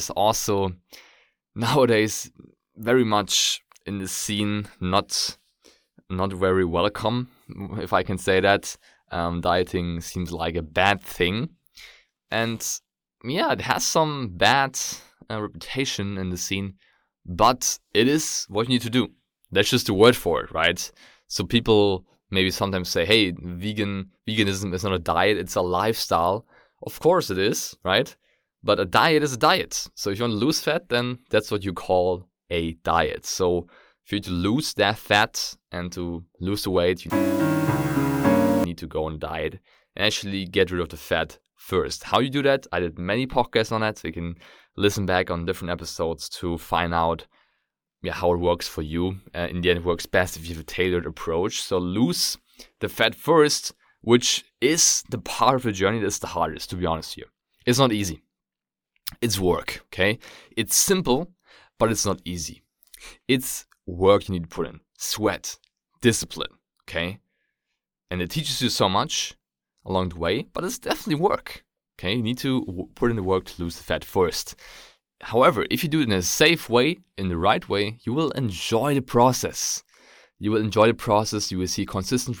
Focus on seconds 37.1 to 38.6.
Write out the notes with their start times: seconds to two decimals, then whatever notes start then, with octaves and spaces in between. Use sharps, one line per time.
37.11 G2 C#4 E4
37.40 D#3
37.68 C#2
37.96 C#3
38.24 G2 A#3 C#4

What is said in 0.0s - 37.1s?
is also nowadays very much in the scene, not not very welcome, if I can say that. Um, dieting seems like a bad thing, and yeah, it has some bad uh, reputation in the scene but it is what you need to do. That's just the word for it, right? So people maybe sometimes say, "Hey, vegan veganism is not a diet; it's a lifestyle." Of course, it is, right? But a diet is a diet. So if you want to lose fat, then that's what you call a diet. So for you to lose that fat and to lose the weight, you